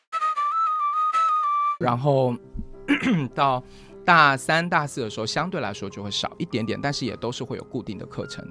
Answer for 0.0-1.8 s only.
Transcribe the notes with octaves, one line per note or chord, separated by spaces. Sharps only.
E6
D#6
D6
E6
D#6
D6
D#6
E6
D#6
D6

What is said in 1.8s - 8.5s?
然后到大三、大四的时候，相对来说就会少一点点，但是也都是会有固定的课程。